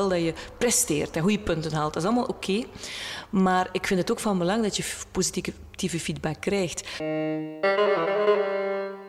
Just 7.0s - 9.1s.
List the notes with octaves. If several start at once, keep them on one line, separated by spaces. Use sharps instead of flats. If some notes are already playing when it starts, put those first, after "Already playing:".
Already playing: D#3
G3
G#3
G3
E3
G3
G#3
G#3
G3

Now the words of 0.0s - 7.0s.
wil dat je presteert en goede punten haalt. Dat is allemaal oké. Okay. Maar ik vind het ook van belang dat je positieve feedback krijgt.